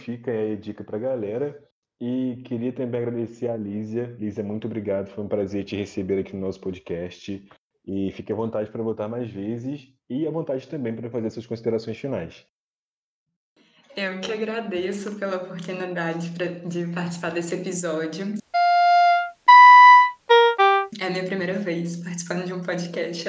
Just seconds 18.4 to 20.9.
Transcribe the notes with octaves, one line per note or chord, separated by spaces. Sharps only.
F5
B5
A#4
G4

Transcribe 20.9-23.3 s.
É a minha primeira vez participando de um podcast.